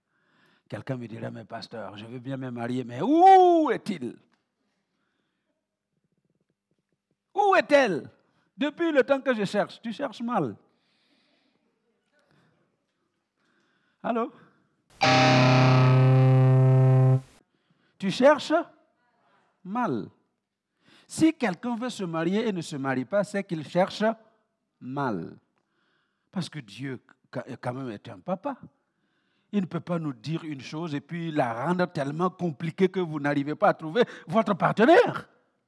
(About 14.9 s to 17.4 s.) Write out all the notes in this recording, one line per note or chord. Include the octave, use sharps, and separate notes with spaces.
C3 D#5 G5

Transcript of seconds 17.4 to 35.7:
Tu cherches mal. Si quelqu'un veut se marier et ne se marie pas, c'est qu'il cherche mal. Parce que Dieu, quand même, est un papa. Il ne peut pas nous dire une chose et puis la rendre tellement compliquée que vous n'arrivez pas à trouver votre partenaire.